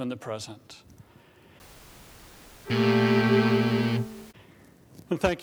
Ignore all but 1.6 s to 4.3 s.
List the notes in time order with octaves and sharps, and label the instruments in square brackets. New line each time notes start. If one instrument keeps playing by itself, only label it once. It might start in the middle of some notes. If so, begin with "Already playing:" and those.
[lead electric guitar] A#2 [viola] A3 G4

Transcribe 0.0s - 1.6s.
in the present.